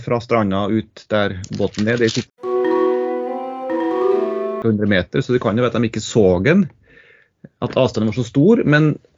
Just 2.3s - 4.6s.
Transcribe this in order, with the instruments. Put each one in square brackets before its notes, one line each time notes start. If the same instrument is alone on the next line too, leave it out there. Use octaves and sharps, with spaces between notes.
[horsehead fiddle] B3 [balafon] F#4
[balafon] E4
F#4
[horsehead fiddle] C4
[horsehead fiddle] B3 [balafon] E4
[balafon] E4
F#4
G4
[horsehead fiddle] A3 [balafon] G4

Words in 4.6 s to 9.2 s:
100 meter, så det kan jo være at de ikke så den. At avstanden var så stor. Men